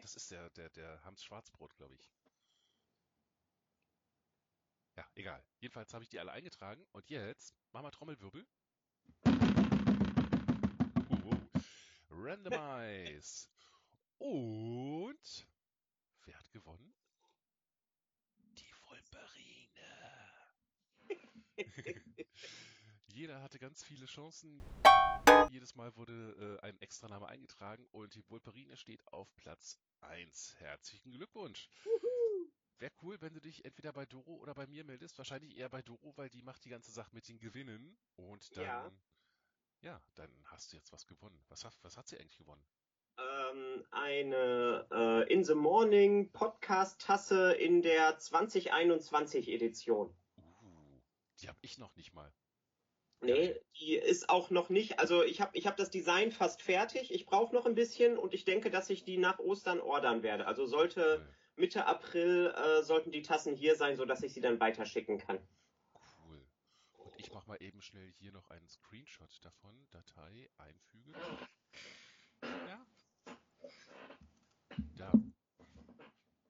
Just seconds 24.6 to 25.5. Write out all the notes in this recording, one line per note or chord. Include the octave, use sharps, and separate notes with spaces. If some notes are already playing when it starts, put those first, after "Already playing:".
E5 F#5 G5 C#6
D3 D#3 G#4 B4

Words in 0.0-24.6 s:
das ist der, der, der Hans Schwarzbrot, glaube ich. Ja, egal. Jedenfalls habe ich die alle eingetragen und jetzt machen wir Trommelwirbel. Uh, uh. Randomize. Und wer hat gewonnen? Wolperine. Jeder hatte ganz viele Chancen.